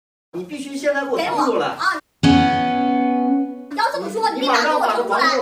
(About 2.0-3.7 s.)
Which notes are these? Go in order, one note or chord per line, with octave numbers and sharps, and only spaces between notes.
B3 C#4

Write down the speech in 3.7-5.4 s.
你要这么说，你立马给我腾出来！